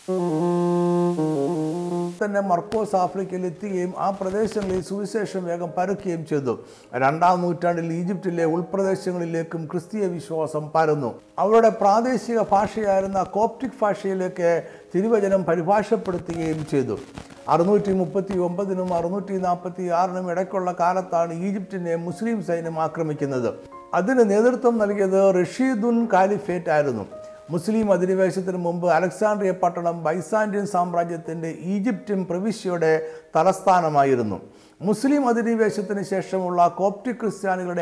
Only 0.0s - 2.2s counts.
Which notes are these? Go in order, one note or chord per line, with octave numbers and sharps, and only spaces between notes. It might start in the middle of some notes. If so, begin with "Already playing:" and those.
F#3
F3
D#3
F3
D#3
C#3
F3
D#3
F3
F3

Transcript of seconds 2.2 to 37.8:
തന്നെ മർക്കോസ് ആഫ്രിക്കയിൽ എത്തുകയും ആ പ്രദേശങ്ങളിൽ സുവിശേഷം വേഗം പരക്കുകയും ചെയ്തു. രണ്ടാം നൂറ്റാണ്ടിൽ ഈജിപ്തിലെ ഉൾപ്രദേശങ്ങളിലേക്കും ക്രിസ്തീയ വിശ്വാസം പരന്നു. അവരുടെ പ്രാദേശിക ഭാഷയായിരുന്ന കോപ്റ്റിക് ഭാഷയിലേക്ക് തിരുവചനം പരിഭാഷപ്പെടുത്തുകയും ചെയ്തു. അറുന്നൂറ്റി മുപ്പത്തി ഒമ്പതിനും അറുന്നൂറ്റി നാൽപ്പത്തി ആറിനും ഇടയ്ക്കുള്ള കാലത്താണ് ഈജിപ്തിനെ മുസ്ലിം സൈന്യം ആക്രമിക്കുന്നത്. അതിന് നേതൃത്വം നൽകിയത് റഷീദുൻ കാലിഫേറ്റ് ആയിരുന്നു. മുസ്ലിം അധിനിവേശത്തിന് മുമ്പ് അലക്സാണ്ട്രിയ പട്ടണം ബൈസാൻഡ്യൻ സാമ്രാജ്യത്തിന്റെ ഈജിപ്റ്റും പ്രവിശ്യയുടെ തലസ്ഥാനമായിരുന്നു. മുസ്ലിം അധിനിവേശത്തിന് ശേഷമുള്ള കോപ്റ്റിക് ക്രിസ്ത്യാനികളുടെ